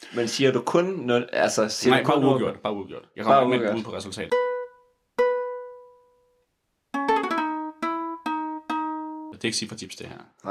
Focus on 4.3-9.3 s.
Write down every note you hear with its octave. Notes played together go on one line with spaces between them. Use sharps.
B4
B4
C#4
A4
G#4
F#4
E4
D#4
E4
D#4
D#4